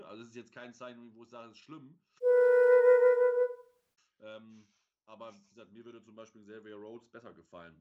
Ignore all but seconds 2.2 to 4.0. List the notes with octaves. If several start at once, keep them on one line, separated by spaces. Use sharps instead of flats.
A#4 B4